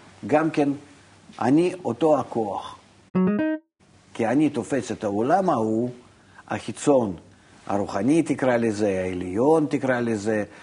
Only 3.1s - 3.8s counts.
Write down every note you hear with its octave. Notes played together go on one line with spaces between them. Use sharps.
F#3
G#3
D#4